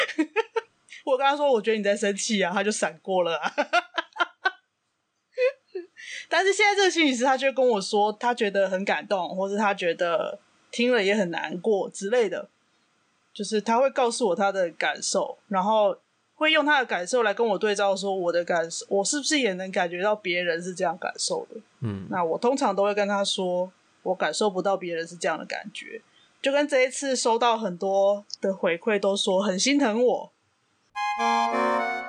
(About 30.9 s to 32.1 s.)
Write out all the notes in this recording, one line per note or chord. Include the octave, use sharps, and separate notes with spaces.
G#5 C6
A#3 G#5 C6 D6
A#3 C4 F#4 D5
F#5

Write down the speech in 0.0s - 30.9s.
我跟他说，我觉得你在生气啊，他就闪过了啊。但是现在这个心理师，他就跟我说，他觉得很感动，或是他觉得听了也很难过之类的，就是他会告诉我他的感受，然后。会用他的感受来跟我对照，说我的感受，我是不是也能感觉到别人是这样感受的？嗯，那我通常都会跟他说，我感受不到别人是这样的感觉。就跟这一次收到很多的回馈，都说很心疼我，